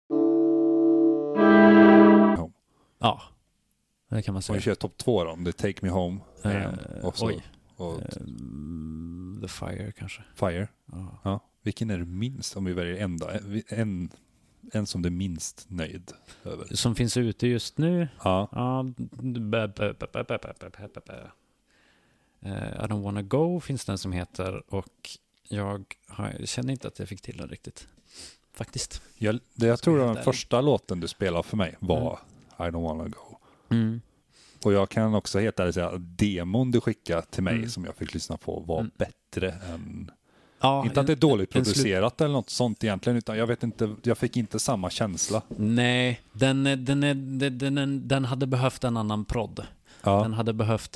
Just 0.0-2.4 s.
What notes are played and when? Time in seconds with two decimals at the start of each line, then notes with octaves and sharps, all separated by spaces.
0.11 D3 E4
1.37 G#3 E4 G4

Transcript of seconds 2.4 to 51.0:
Home. Ja, det kan man säga. vi kör topp två då, om det är Take Me Home en, Eh, och, så, oj. och Mm, The Fire kanske. Fire. Ja. Ja. Vilken är du minst, om vi väljer en då? En, en som du är minst nöjd över? Som finns ute just nu? Ja. ja I don't wanna go finns den som heter och jag känner inte att jag fick till den riktigt. Faktiskt. Jag, det, jag tror den första låten du spelade för mig var mm. I don't wanna go. Mm. Och jag kan också helt ärligt säga att demon du skickade till mig mm. som jag fick lyssna på var mm. bättre än Ja, inte att det är dåligt en producerat eller något sånt egentligen, utan jag vet inte, jag fick inte samma känsla. Nej, den, den, den, den, hade behövt en annan prodd. Ja, Den hade behövt,